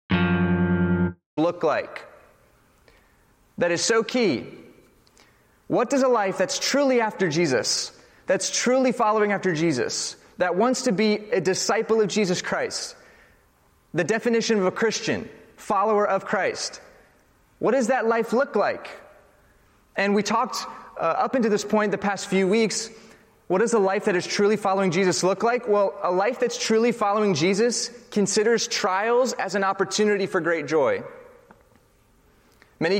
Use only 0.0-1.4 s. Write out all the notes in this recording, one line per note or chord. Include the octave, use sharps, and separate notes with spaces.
F#2 F3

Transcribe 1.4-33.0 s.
look like? That is so key. What does a life that's truly after Jesus, that's truly following after Jesus, that wants to be a disciple of Jesus Christ, the definition of a Christian, follower of Christ, what does that life look like? And we talked uh, up into this point the past few weeks. What does a life that is truly following Jesus look like? Well, a life that's truly following Jesus considers trials as an opportunity for great joy. Many